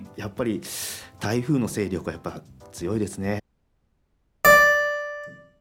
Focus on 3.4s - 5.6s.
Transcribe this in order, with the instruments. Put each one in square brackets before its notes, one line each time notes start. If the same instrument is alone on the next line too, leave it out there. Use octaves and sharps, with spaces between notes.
[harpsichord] D5